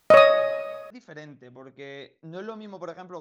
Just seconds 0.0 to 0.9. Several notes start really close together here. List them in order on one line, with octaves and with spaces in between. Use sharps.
D#5 C#5 D#6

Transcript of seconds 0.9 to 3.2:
diferente, porque no es lo mismo, por ejemplo,